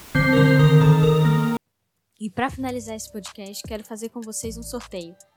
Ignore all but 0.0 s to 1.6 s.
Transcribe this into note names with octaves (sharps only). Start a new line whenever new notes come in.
D3 C4 C5
A#4
D3 C4 C5
D#3 A#4
D#3 A4
D#3 A#4
A#3